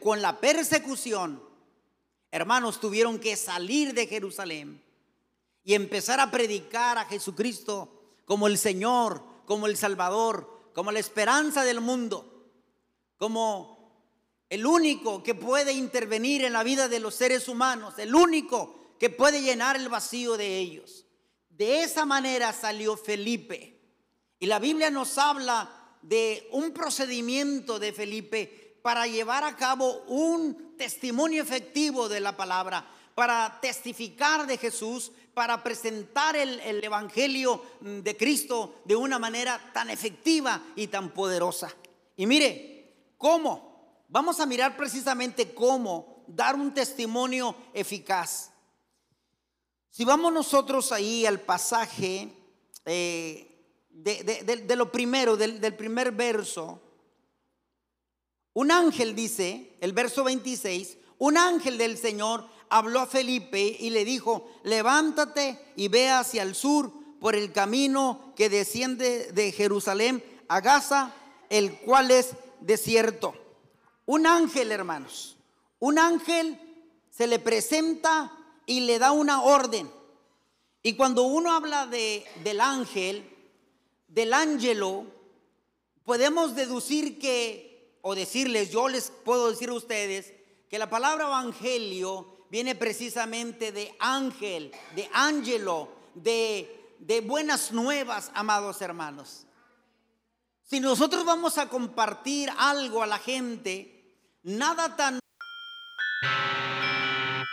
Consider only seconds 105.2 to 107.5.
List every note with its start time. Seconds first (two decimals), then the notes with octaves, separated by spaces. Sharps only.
105.41 F6
105.99 F#6 G6 A6
106.23 C3 C#4 E6 G6 B6
106.81 F6 F#6 D7
107.03 F#6 F#7